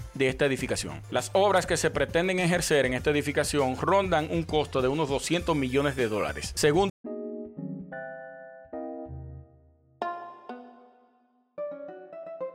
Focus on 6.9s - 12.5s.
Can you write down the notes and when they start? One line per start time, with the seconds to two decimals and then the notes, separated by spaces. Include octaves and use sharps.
7.04 A#3 B3 D#4 F#4 G#4 D#5
7.57 D#3 F#3 G3 C4 C#4
7.92 C5 E5 G5 F#6 A6
8.73 C4 E4 A#4 D#5 F5 G5
9.09 D#2 C3
10.02 F4
10.49 B3
11.58 D5
11.71 C#4
11.88 F#4
12.13 E5
12.26 E5
12.40 C5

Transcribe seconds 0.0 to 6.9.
de esta edificación. Las obras que se pretenden ejercer en esta edificación rondan un costo de unos 200 millones de dólares, según